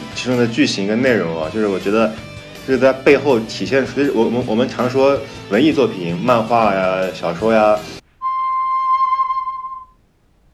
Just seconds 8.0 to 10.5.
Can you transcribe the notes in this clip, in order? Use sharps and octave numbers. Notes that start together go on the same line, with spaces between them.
C6